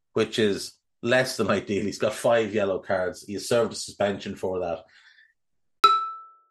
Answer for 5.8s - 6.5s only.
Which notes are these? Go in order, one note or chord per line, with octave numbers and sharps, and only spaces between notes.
E6